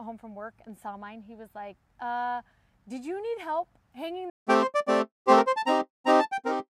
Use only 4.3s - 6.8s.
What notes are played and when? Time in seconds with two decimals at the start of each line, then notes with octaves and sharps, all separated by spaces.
4.48 A3 C4 G4 G5
4.62 C5
4.75 D5
4.88 A3 C4 G4 D5
5.27 A3 C4 G4 C5
5.37 A#4
5.47 C5
5.57 A5
5.66 C4 D#4 G4 A#5
6.06 C4 D#4 G4 A#5
6.19 A5
6.32 G5
6.45 C4 D#4 G4 A#4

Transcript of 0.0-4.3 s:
home from work and saw mine, he was like, uh, Did you need help hanging